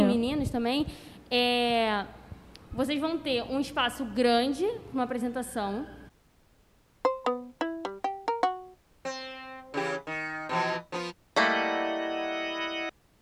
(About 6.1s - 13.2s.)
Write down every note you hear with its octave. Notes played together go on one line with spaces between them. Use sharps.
C5
B3
E4
G3
G4
A#4
F#4
C4
C#3 E3 G4
D#3
B2 E3 F3
F3 B3 F4
G3 A3 A#3 E4 D#5 F#5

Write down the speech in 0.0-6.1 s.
Sim, meninos também. É, vocês vão ter um espaço grande, uma apresentação,